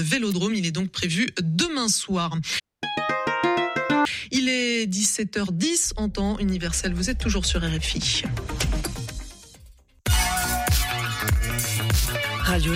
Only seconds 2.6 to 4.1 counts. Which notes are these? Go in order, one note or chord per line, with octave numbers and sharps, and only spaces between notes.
G#5
D#5
C5
A#4
F4
E5
C5
D4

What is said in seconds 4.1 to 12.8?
Il est 17h10 en temps universel. Vous êtes toujours sur RFI. Radio